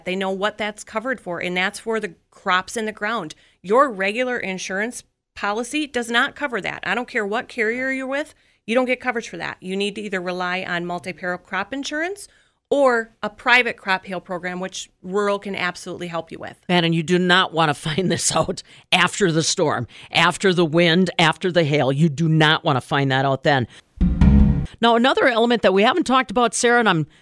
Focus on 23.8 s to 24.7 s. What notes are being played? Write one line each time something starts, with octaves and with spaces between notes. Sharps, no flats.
F3
C#2
C#4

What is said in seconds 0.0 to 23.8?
They know what that's covered for, and that's for the crops in the ground. Your regular insurance policy does not cover that. I don't care what carrier you're with you don't get coverage for that. You need to either rely on multi peril crop insurance or a private crop hail program, which rural can absolutely help you with. Man, and you do not want to find this out after the storm, after the wind, after the hail. You do not want to find that out then.